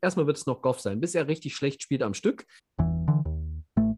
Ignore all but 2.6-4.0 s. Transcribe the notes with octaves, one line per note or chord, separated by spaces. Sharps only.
G1 E2 E3
D3 E3
D#2
A1 A3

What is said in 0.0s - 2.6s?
Erstmal wird es noch Goff sein, bis er richtig schlecht spielt am Stück,